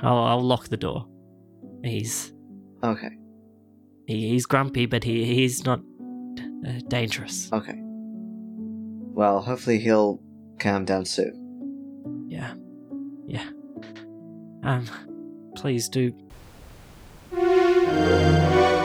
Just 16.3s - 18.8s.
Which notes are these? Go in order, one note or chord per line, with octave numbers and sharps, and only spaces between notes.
F4 F#4
F2 D#3 F5 G6
F#4 B4 D5 F#5 C#6